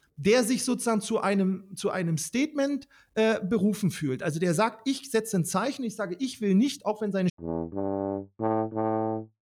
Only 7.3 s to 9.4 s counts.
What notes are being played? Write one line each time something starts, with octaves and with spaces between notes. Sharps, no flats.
E2
G2
A2
A2